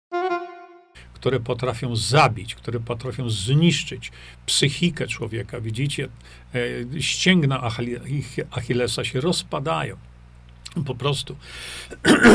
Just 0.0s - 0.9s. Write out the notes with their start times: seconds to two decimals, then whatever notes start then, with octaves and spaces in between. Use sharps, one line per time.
0.13 F4
0.22 F#4
0.29 F4